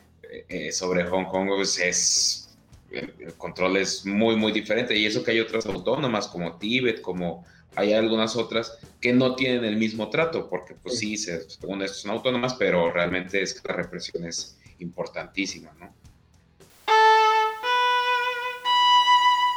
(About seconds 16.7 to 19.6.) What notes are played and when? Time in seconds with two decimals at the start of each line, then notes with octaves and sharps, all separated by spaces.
16.88 A4
17.63 B4
18.65 B5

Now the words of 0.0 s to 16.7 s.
eh, sobre Hong Kong pues, es el control es muy muy diferente. Y eso que hay otras autónomas como Tíbet como hay algunas otras que no tienen el mismo trato porque pues sí, según esto son autónomas pero realmente es que la represión es importantísima no